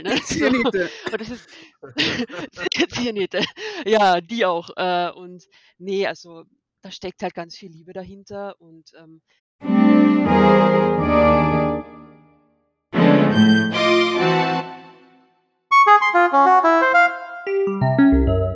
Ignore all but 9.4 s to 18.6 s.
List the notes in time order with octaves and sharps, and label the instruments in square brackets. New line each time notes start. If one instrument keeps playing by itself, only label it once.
[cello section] G3 A3 C4 D4
E2 E3 G3 G#4 A#4 C5
D#2 D#3 A#3 D4 G#4 D5
[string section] D3 F3 G#3 A3 B3 C#4
A2 G6
F4 D#5 C6 D6
E3 C4 F#4 A5
[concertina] C#6
G#4
C6
F4
C#4
F#4
E4
C5
F5
[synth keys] G4
G3
C3
C#4
C2
F#2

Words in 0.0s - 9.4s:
Ne? So, und das ist Ziernete. Ja, die auch. Äh, und nee, also da steckt halt ganz viel Liebe dahinter und ähm,